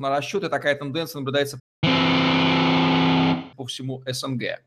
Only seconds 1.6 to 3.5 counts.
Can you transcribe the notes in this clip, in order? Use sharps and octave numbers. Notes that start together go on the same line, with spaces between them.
E3 C4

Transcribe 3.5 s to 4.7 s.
по всему СНГ?